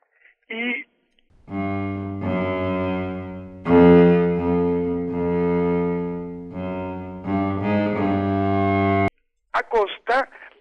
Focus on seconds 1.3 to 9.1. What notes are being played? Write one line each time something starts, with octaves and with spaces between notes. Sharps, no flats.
G2
F#2
F2
F2
F2
F#2
G2
G#2
G2